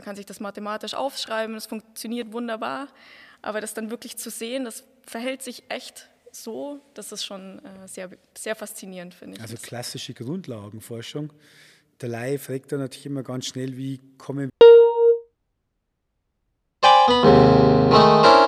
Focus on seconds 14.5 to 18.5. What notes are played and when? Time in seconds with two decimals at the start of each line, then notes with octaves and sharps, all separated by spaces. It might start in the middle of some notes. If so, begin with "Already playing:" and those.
14.61 A#4
16.83 C5 D5 G5 G#5 B5 D6
17.08 B3 B5
17.23 D#2 G#2 C3
17.91 D#3 G#3 A3 D#4
18.23 C#4 D4 E4 A#4 C5